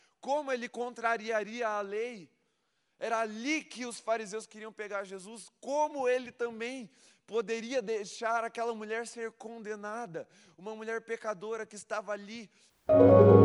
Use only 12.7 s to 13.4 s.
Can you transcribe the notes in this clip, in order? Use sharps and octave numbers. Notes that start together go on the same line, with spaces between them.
G#2 F#3 C#4 D#5
B4
C#5
G#4
A#4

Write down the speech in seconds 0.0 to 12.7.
Como ele contrariaria a lei? Era ali que os fariseus queriam pegar Jesus, como ele também poderia deixar aquela mulher ser condenada, uma mulher pecadora que estava ali,